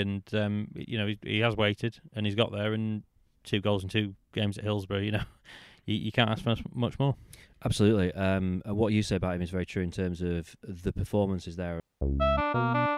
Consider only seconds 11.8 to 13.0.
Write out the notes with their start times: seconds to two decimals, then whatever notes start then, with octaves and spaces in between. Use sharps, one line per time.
12.01 C#2
12.21 E5
12.37 D4
12.54 B2 A#3
12.74 D4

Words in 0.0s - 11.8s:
And um, you know he, he has waited and he's got there. And two goals in two games at Hillsborough, you know, you, you can't ask for much more. Absolutely. Um, what you say about him is very true in terms of the performances there